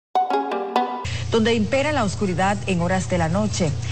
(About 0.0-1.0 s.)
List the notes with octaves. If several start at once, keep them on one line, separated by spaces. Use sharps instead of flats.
F#5
C#4 G#4
G3 A#3
B3